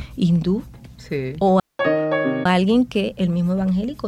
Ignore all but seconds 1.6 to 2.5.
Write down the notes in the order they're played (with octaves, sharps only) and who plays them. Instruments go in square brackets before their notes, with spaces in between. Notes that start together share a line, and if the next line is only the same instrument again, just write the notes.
[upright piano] C#5
D#3 D#5
C#5
C3